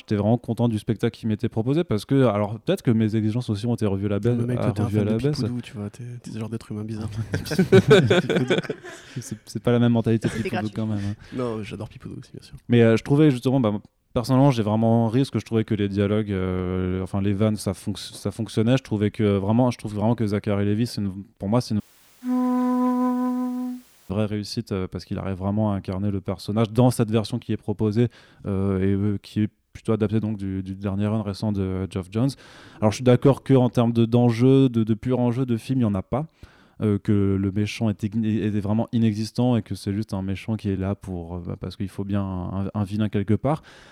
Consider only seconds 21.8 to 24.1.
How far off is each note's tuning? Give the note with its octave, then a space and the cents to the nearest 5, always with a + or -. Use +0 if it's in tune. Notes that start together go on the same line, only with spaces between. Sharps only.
B3 +20